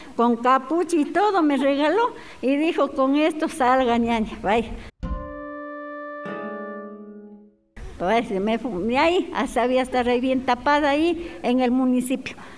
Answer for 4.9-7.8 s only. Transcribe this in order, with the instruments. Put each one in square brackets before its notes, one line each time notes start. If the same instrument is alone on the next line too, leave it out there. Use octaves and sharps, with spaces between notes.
[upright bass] D4 [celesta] C5 C6 [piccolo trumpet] D5
[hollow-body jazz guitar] G#3 A3 [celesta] E4 C#5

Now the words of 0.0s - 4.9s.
con capucha y todo me regaló y dijo con esto salga ñaña, vaya,